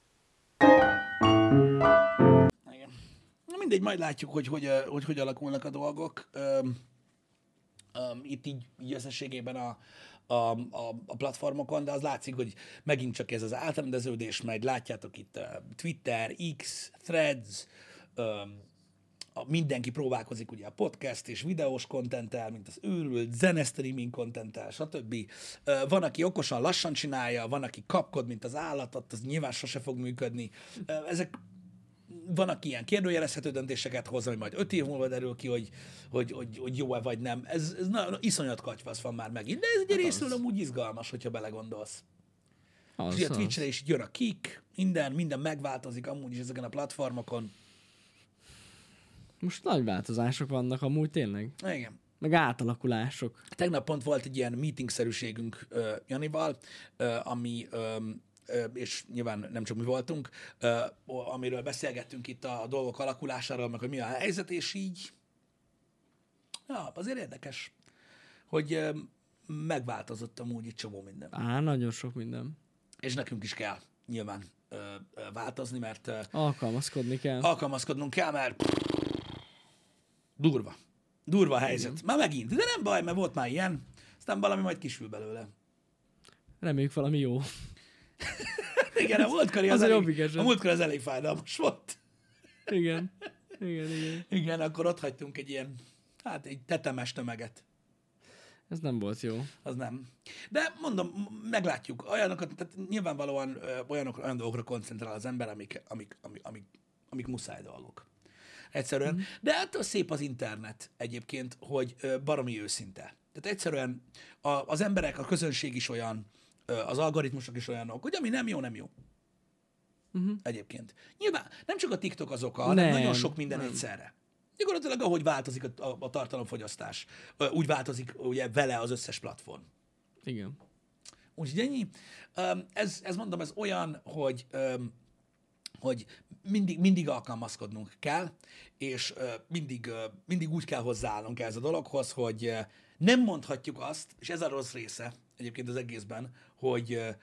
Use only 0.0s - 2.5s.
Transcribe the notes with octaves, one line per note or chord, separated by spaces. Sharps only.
D#4 C5 G#5 A#6
G5 F#6
A2 C#6 F7
C#3
E5 B5 D6 F#6
G2 C3 F3 A3